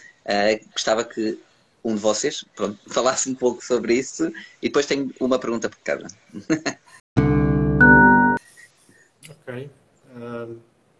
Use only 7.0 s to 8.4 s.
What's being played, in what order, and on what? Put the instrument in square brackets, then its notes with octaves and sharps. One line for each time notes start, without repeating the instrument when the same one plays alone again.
[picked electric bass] C2 D3
[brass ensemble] G1 G3 A#5 [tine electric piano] B3 [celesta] F#6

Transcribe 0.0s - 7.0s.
Uh, gostava que um de vocês pronto, falasse um pouco sobre isso e depois tenho uma pergunta por cada.